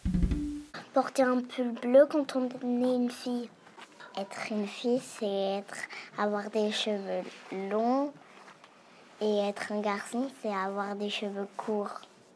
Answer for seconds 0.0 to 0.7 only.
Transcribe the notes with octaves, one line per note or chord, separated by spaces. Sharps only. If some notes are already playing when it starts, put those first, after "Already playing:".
F#3
F3
E4
D4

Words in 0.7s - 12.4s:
porter un pull bleu quand on est une fille. Être une fille, c'est avoir des cheveux longs. Et être un garçon, c'est avoir des cheveux courts.